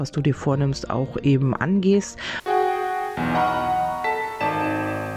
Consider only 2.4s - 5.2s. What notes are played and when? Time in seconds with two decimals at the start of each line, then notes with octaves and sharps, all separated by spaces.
2.46 F#4 G#4 F#5 G5
3.17 B1 E2
3.34 D#5 F#5 A#5 B5 C#6 F6
4.04 A4 A5 B6
4.41 G#1 D#4 D5 A5 E7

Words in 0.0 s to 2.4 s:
was du dir vornimmst, auch eben angehst.